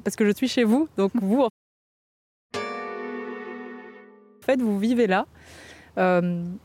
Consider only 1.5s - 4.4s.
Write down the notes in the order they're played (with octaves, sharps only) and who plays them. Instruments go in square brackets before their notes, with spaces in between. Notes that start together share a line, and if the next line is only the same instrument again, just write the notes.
[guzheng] G#3 A#3 C#5 [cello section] B3 F#4 A4 [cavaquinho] D5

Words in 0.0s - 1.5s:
parce que je suis chez vous, donc vous, en